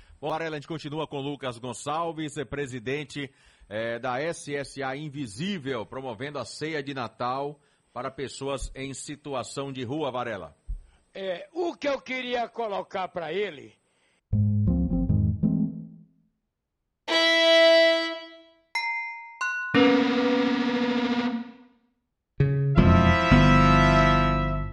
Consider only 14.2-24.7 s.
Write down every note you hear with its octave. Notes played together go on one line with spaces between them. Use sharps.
G#2 G#3
C#2 F3 A#3 C4
G1 F3 C4
E2 G#2 D#3 G#3
E3 G#3 A3 C4
E4 E5
A#5 C7
C6 F#6
A#3 B3 C#4 B4
C#3
E1 F2 F3 G#3 E4 E5
G1 B3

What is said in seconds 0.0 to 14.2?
Bom, Varela, a gente continua com Lucas Gonçalves, presidente é, da SSA Invisível, promovendo a ceia de Natal para pessoas em situação de rua, Varela? É, o que eu queria colocar para ele,